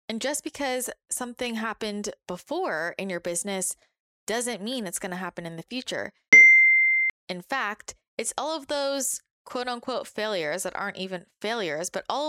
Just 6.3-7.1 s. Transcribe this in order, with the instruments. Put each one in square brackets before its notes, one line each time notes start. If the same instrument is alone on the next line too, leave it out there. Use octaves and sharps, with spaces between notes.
[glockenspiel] C7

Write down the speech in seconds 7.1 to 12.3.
In fact, it's all of those quote unquote failures that aren't even failures, but all